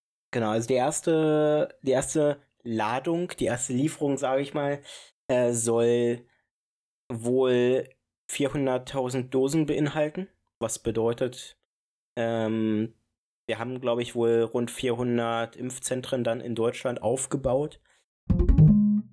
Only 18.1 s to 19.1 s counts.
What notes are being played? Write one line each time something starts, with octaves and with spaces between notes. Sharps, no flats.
F3
F4
C#4
D#3
G#3